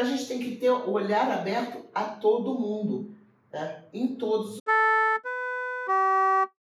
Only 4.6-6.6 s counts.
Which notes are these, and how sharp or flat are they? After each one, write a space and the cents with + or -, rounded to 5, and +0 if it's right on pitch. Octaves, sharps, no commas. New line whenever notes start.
A4 +0
B4 +20
G4 -40